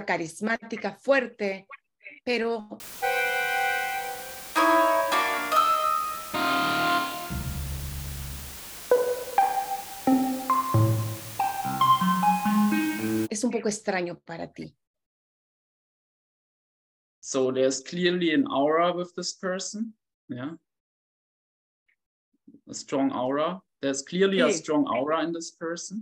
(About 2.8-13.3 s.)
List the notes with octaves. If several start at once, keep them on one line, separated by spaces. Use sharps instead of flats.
B4 C5 F#5 G5
D#4 E4 C#5
A#3 D4 F#4 F5
D#5 E6
D#4 F4
D#1 C#2
B4
G5
C4
C6
A2
G5
C2
C6
F#3
G#5
G#3
D#4
A2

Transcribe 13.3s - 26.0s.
es un poco extraño para ti. So there's clearly an aura with this person. Yeah. A strong aura. There's clearly a Sí. strong aura in this person,